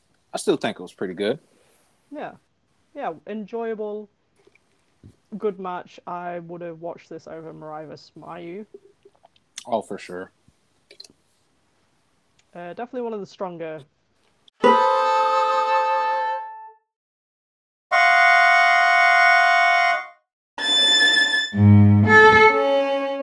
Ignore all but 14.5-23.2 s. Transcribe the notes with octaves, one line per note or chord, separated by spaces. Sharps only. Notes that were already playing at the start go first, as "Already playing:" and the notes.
A4 B4 C5 D#6
D#5 F5 F#5 C6 C#6
A6
G#2
A4
C#4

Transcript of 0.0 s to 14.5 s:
I still think it was pretty good. Yeah, yeah, enjoyable, good match. I would have watched this over Mariah Mayu. Oh, for sure. Uh, definitely one of the stronger